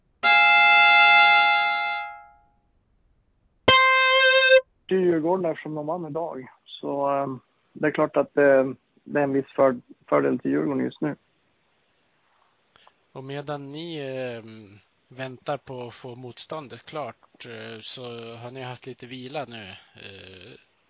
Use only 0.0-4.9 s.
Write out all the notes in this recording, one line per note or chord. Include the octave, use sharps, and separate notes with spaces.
F5 G#5 E6
C5